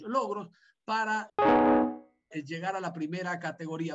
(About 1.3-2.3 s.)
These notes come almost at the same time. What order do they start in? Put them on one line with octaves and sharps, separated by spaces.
G#4 C#5 D#4 B3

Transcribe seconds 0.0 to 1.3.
logros para